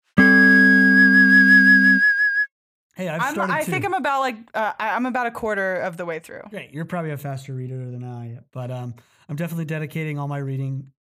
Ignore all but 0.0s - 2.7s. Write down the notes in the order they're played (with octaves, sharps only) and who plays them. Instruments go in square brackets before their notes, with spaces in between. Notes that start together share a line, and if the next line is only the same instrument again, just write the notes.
[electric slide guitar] G3 C4 A4 [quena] G#6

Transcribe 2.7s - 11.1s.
Hey, I've I'm, started I think I'm about like uh, I'm about a quarter of the way through. Great. You're probably a faster reader than I, but um, I'm definitely dedicating all my reading,